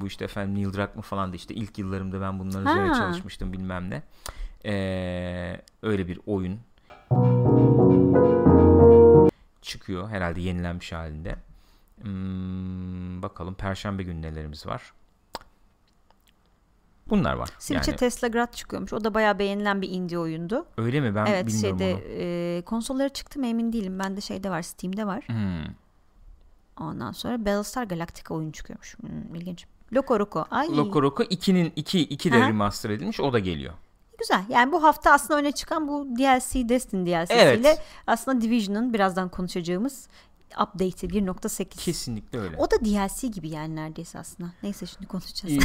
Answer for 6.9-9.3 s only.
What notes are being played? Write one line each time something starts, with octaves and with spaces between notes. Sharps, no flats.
B2 F#3 B3
C#2 B2 A#3 D#4 G#4
F#2 C#3 F#3 B3 F#4
F3 A#3 F4 G#4 B4
F2 D#3 A#3 D#4 G#4
D#3 A#3 F4 A#4
D#3 F#3